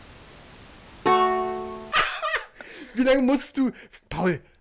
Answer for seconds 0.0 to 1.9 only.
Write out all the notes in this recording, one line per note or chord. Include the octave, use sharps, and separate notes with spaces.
A3 F#4 C#6